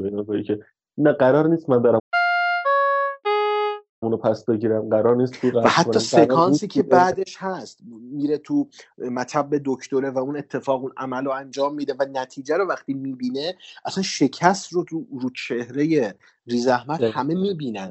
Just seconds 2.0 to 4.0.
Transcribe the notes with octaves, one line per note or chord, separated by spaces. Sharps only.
F5
C#5
G#4